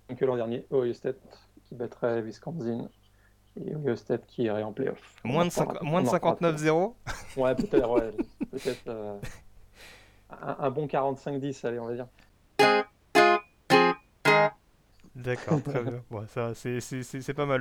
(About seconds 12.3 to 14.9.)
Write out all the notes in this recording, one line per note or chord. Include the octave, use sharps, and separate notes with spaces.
G#3 C4 G#4
G#3 F4 G#4
F3 C4 G#4
D#3 G#3 D#4 G#4